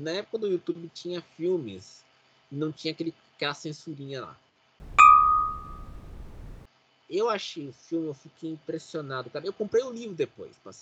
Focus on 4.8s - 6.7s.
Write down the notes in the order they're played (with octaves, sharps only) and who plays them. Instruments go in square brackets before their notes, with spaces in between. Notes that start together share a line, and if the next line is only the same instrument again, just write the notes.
[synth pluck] D6 D#6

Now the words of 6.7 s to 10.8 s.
Eu achei o filme, eu fiquei impressionado, cara. Eu comprei o um livro depois